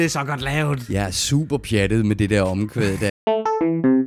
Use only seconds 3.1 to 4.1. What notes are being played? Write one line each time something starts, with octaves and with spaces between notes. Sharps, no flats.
A3
A4
E3
C3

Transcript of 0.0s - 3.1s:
Det er så godt lavet. Jeg er super pjattet med det der omkvæd der.